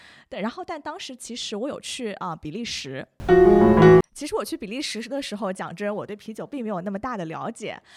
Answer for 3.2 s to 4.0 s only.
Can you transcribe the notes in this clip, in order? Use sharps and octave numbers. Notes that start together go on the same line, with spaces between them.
F3 F#4
G#3
A2
E3 F#4